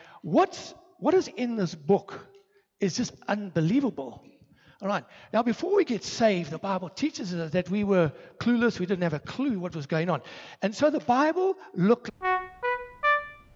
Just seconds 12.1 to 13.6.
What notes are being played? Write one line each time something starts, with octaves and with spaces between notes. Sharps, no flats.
F#4
B4
D5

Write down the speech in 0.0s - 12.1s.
What's, what is in this book is just unbelievable. All right. Now, before we get saved, the Bible teaches us that we were clueless. We didn't have a clue what was going on. And so the Bible looked